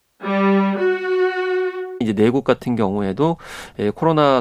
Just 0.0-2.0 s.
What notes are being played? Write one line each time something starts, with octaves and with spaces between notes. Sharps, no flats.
G3
F#4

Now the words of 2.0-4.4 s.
이제 4곳 같은 경우에도 예, 코로나